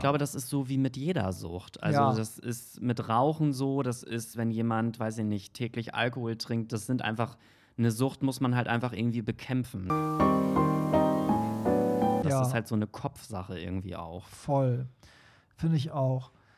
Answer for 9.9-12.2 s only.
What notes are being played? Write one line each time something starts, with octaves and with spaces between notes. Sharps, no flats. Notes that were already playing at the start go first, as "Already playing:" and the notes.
Already playing: D#3 D6
G3 C4 D#4 C#6
D#3 C6
G3 C4 D#4
A2 G#5
F#3 B3 D4
A2 G5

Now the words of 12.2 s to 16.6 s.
Das Ja. ist halt so eine Kopfsache irgendwie auch. Voll. Finde ich auch.